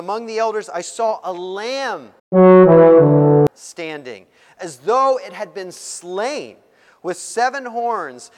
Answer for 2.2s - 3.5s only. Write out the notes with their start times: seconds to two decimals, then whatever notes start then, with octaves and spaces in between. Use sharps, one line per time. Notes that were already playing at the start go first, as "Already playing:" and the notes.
2.34 F#3
2.66 E3
3.00 D3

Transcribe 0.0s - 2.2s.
among the elders, I saw a lamb